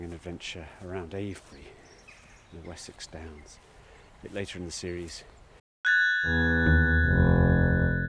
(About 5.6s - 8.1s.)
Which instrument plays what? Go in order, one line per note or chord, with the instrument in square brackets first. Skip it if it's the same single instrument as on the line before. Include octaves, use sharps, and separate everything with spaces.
[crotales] F#6 G#6 A6
[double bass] E2
[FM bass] D#2
[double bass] F1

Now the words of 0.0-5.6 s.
an adventure around Avebury, in the Wessex Downs. A bit later in the series,